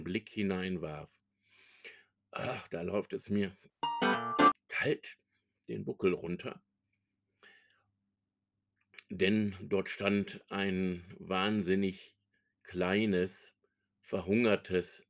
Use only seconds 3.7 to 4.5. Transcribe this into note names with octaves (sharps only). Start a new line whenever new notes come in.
A#5
G3 A3 B3
A#2
F#3 A3 A#3 C4 D4 F4